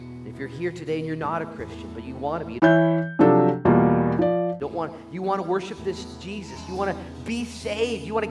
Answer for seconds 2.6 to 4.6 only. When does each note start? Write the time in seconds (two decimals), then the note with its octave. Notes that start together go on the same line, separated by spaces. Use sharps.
2.62 E3 E4 C#5 E5 G6
3.19 C3 F3 F#3 D4 A4
3.65 E2 B2 G3 A#3 F4
4.19 F3 D5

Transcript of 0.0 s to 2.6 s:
If you're here today and you're not a Christian, but you want to be, you